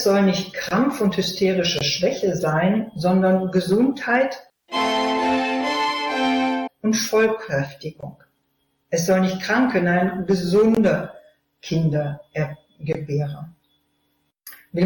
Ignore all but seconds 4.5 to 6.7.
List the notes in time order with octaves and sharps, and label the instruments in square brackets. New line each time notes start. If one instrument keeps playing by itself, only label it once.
[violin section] A3 C4 F4 A4 C6
C4 F4 A4 A5
D4 A4 C6
C4 F4 A4 G5